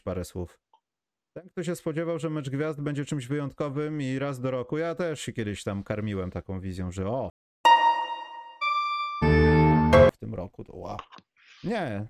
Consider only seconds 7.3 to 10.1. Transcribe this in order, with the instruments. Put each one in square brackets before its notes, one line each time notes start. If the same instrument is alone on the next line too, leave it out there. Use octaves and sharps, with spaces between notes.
[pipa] A#5
[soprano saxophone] D6
[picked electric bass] D#2 [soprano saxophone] A4
[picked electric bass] F#1 [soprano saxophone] G#4 [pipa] C5 E5 C#6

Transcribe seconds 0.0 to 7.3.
parę słów. Ten, kto się spodziewał, że mecz gwiazd będzie czymś wyjątkowym i raz do roku, ja też się kiedyś tam karmiłem taką wizją, że o,